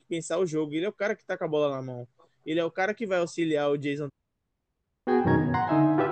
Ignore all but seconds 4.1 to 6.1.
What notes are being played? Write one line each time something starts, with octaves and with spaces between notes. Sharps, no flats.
B3 F#4 G#4 G5 G#5
F#2 B2 D#3 C#4 A#5 G#6
B3
F#5 A#5 C6
D3 D#4 E5 G#5
F4 G4 B4 E5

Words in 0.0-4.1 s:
pensar o jogo, ele é o cara que tá com a bola na mão. Ele é o cara que vai auxiliar o Jason